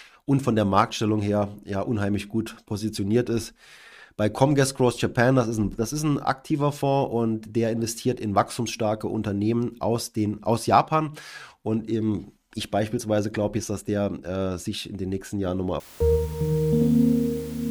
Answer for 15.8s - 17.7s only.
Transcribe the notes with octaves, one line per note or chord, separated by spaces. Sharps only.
D#2 A#4
D#3
A#3
C4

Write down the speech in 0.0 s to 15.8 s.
und von der Marktstellung her ja unheimlich gut positioniert ist. Bei Comgas Growth Japan, das ist ein, das ist ein aktiver Fonds und der investiert in wachstumsstarke Unternehmen aus den, aus Japan und im ich beispielsweise glaube jetzt, dass der äh, sich in den nächsten Jahren nochmal